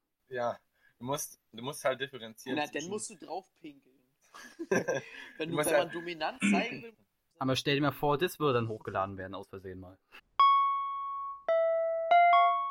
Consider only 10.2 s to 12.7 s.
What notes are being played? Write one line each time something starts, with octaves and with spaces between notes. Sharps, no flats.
C#6
E5
F5
C#6